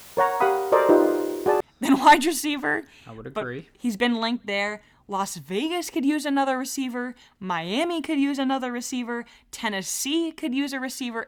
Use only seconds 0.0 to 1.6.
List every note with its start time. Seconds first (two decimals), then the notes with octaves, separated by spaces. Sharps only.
0.17 A#4 C#5 F#5 A#5
0.40 G4 A#4 F5 F#5 B5 D#6
0.72 F#4 A4 A#4 C5 D5 D#5
0.89 D#4 F4 G4 B4
1.46 F#4 G#4 D5 A5